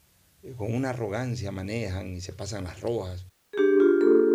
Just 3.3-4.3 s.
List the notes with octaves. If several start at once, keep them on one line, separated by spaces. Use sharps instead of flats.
G#4
D4 G4
F4 G4
A#3 A4